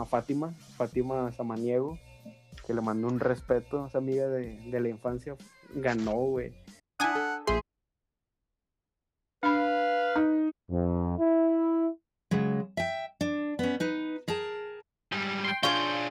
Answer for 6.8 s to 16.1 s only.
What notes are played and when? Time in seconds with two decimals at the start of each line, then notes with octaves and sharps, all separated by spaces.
7.00 D4 E4 F#5 G#5 D#6
7.15 A4
7.47 A#1 G#4 C5 E5 C6
9.43 D4 B4 F5 B5
10.16 D#4
10.70 F2
11.18 E4
12.31 C#3 F#3 G#3
12.77 E5 G5
13.21 D4
13.59 B3 C#4
13.80 D#4 B4
14.28 G#4 A#4 G5 A5
15.12 G#2 G3
15.44 G5 C6
15.63 D4 F4 G#4 C#5 F5 G6